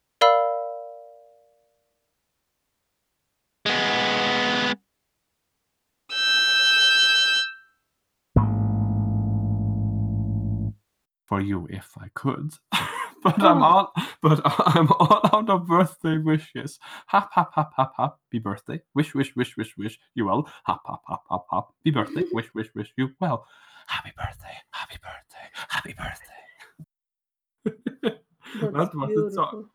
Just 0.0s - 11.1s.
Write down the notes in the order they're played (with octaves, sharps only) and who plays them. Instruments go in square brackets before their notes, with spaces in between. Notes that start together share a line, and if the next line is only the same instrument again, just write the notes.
[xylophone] A#4 D5 F5 B5 E6
[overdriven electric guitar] G#3 B3
[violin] E6 G6
[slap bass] A1 G#2 A#3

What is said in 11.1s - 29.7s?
for you if I could. but I'm Oh. all but I'm all out of birthday wishes. Hop hop hop hop hop. Be birthday. Wish wish wish wish wish you well. Hop hop hop hop hop. Be birthday. Wish wish wish you well. Happy birthday. Happy birthday. Happy birthday. That's That was the song.